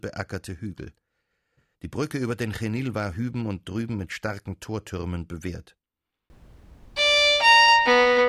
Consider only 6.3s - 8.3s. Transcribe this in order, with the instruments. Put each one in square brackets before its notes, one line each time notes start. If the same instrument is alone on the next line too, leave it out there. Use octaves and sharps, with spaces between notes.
[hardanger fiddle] D5
A#5
B3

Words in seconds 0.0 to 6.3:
beackerte Hügel. Die Brücke über den Chenil war hüben und drüben mit starken Tortürmen bewehrt.